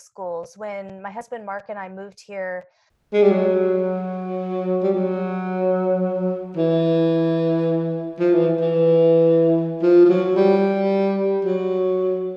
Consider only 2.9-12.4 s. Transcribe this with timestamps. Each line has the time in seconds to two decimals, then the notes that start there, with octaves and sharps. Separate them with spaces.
3.13 G#3
3.22 G3
3.31 F#3
4.83 G3
4.94 F#3
6.57 E3
8.19 F3
8.33 E3
8.61 E3
9.82 F3
10.05 F3
10.09 F#3
10.36 G3
11.45 F#3